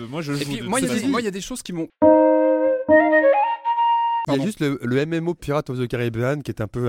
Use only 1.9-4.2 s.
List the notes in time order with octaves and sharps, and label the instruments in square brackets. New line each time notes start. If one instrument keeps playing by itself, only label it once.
[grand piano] D#4 [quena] C5
[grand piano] D#4 [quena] D#5
[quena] F5
D#5
C#5
G#5
A#5
A#5
A#5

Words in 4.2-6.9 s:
Il y a juste le, le MMO Pirate of the Caribbean qui est un peu,